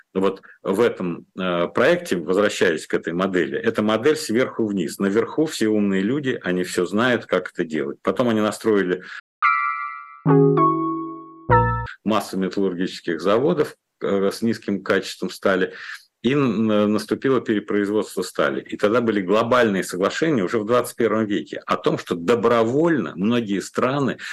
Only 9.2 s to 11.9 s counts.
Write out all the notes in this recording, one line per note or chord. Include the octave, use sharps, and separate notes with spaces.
D6 E6 F6 B6 C7 D7
D#3 C#4 F#4 G#4
E4 C#6
A#1 A#2 B4 A#5 E6 A6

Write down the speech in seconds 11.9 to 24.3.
массу металлургических заводов, э, с низким качеством стали и наступило перепроизводство стали. И тогда были глобальные соглашения уже в 21 веке о том, что добровольно многие страны